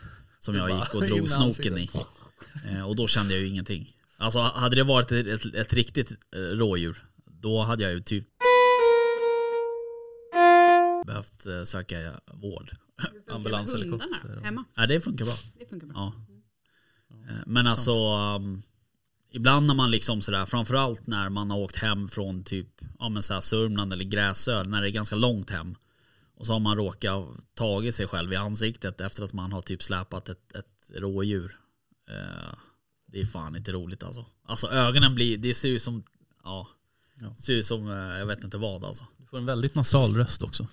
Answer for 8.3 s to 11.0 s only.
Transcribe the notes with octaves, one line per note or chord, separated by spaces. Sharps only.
B4
A#4
A#4
F4